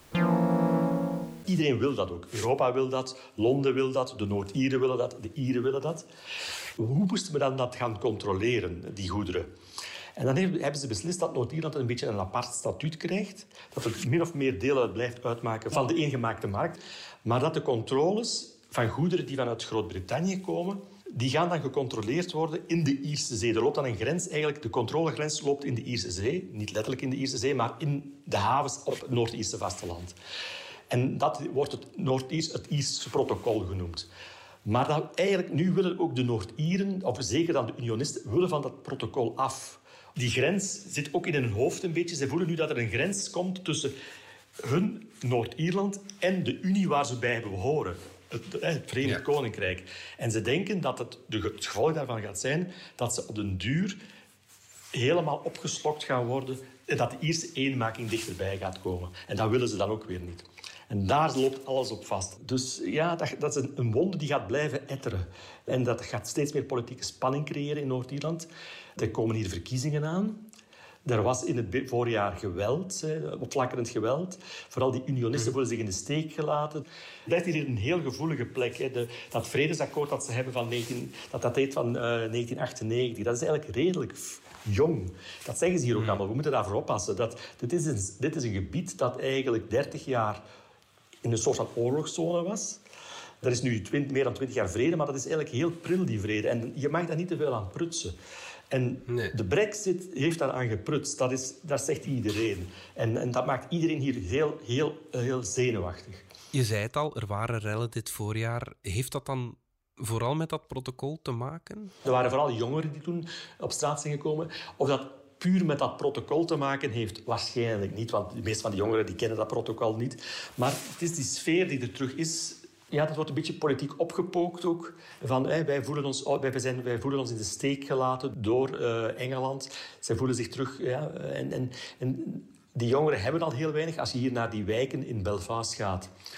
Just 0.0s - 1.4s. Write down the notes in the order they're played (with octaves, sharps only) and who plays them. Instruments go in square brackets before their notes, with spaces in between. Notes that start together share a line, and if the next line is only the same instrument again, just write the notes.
[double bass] E3 A#3 [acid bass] F3 [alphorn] C#4